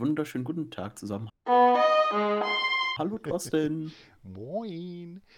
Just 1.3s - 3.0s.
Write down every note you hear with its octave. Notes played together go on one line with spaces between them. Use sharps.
B3
D#5
G#3
C6